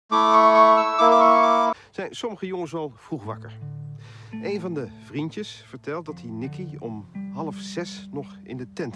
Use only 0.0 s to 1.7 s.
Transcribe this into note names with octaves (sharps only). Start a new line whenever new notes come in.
A3 E4 D6
C#6
C#6
E6
A#3 E4 D6
D6
C#6
D6